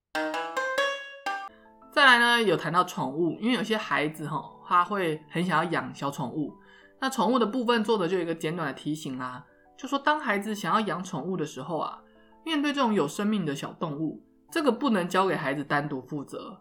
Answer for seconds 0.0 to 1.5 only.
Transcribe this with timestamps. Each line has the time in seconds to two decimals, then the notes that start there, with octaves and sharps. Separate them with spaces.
0.15 D#3
0.34 E3
0.57 C5
0.78 C#5
1.26 G4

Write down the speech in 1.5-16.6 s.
再来呢，有谈到宠物，因为有些孩子哈，他会很想要养小宠物。那宠物的部分，作者就有一个简短的提醒啦，就说当孩子想要养宠物的时候啊，面对这种有生命的小动物，这个不能交给孩子单独负责。